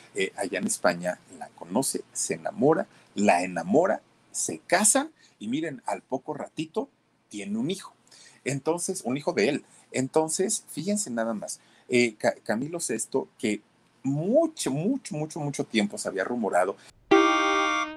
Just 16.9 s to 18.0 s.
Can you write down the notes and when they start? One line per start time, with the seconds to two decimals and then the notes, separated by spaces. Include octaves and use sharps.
17.11 D#4 E4 G4 F5 C#6 D6